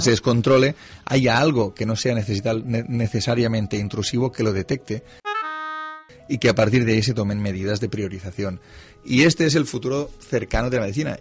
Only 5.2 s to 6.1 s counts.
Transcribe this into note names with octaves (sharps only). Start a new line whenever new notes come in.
G#4
A4
D#4